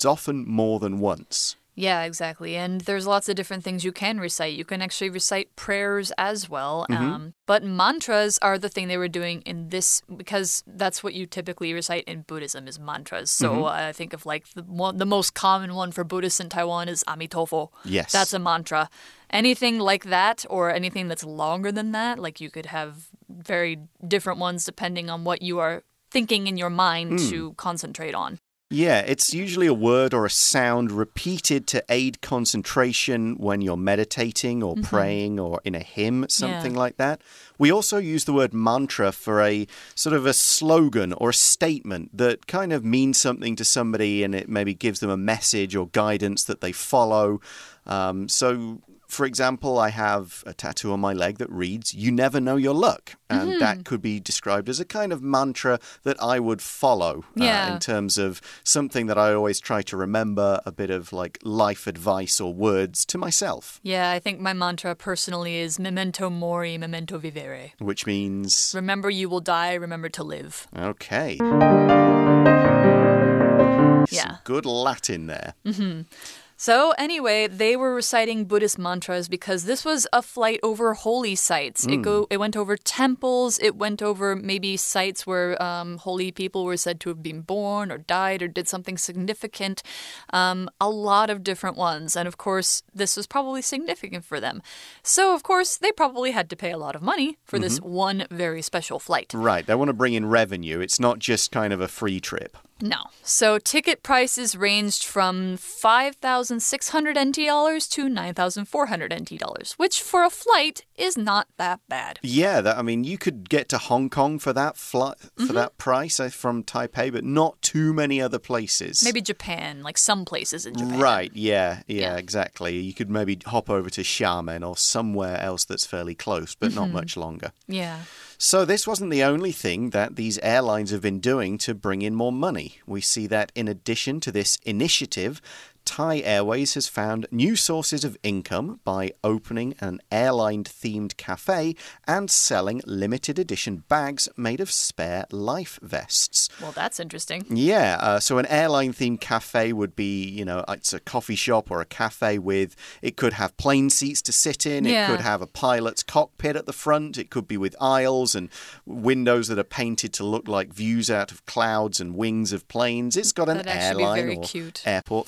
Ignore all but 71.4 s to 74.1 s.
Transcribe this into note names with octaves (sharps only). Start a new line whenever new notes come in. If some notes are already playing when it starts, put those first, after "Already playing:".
Already playing: A#3
D3
D#5 G5
G3
D3 D5 F5
A#3
D3
C4 C5 D#5
A#2
G3
A#2
C4
A#2
C4
D3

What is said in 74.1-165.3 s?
some Yeah. good Latin there. So, anyway, they were reciting Buddhist mantras because this was a flight over holy sites. It go it went over temples, it went over maybe sites where um, holy people were said to have been born or died or did something significant. Um, a lot of different ones. And of course, this was probably significant for them. So, of course, they probably had to pay a lot of money for this one very special flight. Right, they want to bring in revenue. It's not just kind of a free trip. No. So ticket prices ranged from 5,600 NT dollars to 9,400 NT dollars, which for a flight is not that bad. Yeah, that, I mean, you could get to Hong Kong for that flight Mm-hmm. for that price uh, from Taipei, but not too many other places. Maybe Japan, like some places in Japan. Right, yeah, yeah, Yeah. exactly. You could maybe hop over to Xiamen or somewhere else that's fairly close, but Mm-hmm. not much longer. Yeah. So, this wasn't the only thing that these airlines have been doing to bring in more money. We see that in addition to this initiative, Thai Airways has found new sources of income by opening an airline themed cafe and selling limited edition bags made of spare life vests. Well, that's interesting. Yeah, uh, so an airline themed cafe would be, you know, it's a coffee shop or a cafe with, it could have plane seats to sit in, Yeah. it could have a pilot's cockpit at the front, it could be with aisles and windows that are painted to look like views out of clouds and wings of planes. It's got an That'd actually be airline very or cute. airport